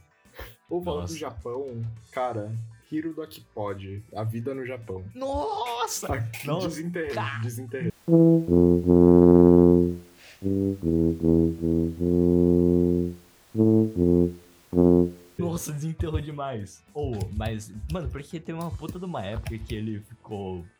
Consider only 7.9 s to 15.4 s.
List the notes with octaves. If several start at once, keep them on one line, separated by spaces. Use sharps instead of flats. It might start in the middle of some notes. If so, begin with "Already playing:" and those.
E3
F2
F2
G2
E2
E2
E2
F2
A2
F2
F2